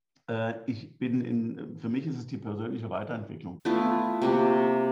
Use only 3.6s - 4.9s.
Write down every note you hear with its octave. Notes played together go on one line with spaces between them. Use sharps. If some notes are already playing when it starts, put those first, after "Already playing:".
A3 B3 E4 F4
C3 A#3 F#4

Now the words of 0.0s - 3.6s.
äh, ich bin in, für mich ist es die persönliche Weiterentwicklung.